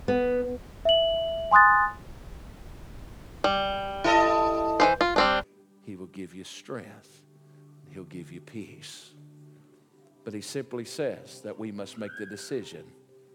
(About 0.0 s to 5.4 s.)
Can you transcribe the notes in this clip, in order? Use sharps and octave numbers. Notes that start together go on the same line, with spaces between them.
B3
E5 F#7
G#5 C6 D#6 F#6 A6
G3
E4 A4 D#5
E3 F3 C5
F4
G3 C4 D4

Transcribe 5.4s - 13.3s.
He will give you strength. He'll give you peace. But he simply says that we must make the decision